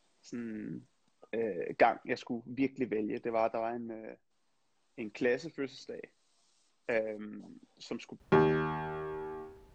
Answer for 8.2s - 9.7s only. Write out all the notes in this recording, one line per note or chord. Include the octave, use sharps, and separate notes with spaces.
D#2